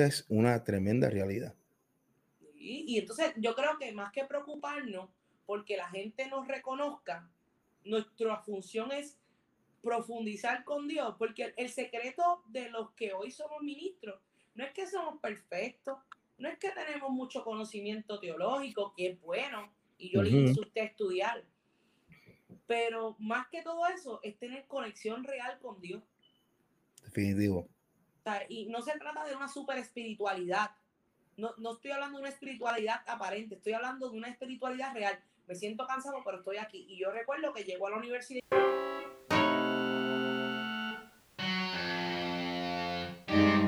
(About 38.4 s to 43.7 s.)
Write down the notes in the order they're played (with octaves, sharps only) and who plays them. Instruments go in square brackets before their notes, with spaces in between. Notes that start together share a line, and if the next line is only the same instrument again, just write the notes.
[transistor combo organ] C#4 E4 [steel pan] G4 C5
[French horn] C3 [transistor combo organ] A3 F#5 F6 [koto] D#4 E4 C#5
[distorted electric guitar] F#3
F2
[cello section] G2 G#3 D#4 [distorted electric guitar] C4 G4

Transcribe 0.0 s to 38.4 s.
es una tremenda realidad. Y, entonces yo creo que más que preocuparnos porque la gente nos reconozca, nuestra función es profundizar con Dios, porque el secreto de los que hoy somos ministros no es que somos perfectos, no es que tenemos mucho conocimiento teológico, que es bueno, y yo le hice a usted estudiar, pero más que todo eso es tener conexión real con Dios. Definitivo y no se trata de una super espiritualidad. No, no estoy hablando de una espiritualidad aparente, estoy hablando de una espiritualidad real. Me siento cansado, pero estoy aquí. Y yo recuerdo que llego a la Universidad